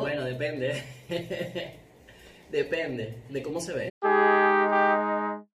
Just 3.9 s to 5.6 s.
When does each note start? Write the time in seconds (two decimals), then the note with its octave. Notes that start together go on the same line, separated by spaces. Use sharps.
4.03 G#3 D#4 G4 G#4
4.70 G4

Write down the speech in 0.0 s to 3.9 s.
Bueno, depende. depende de cómo se ve.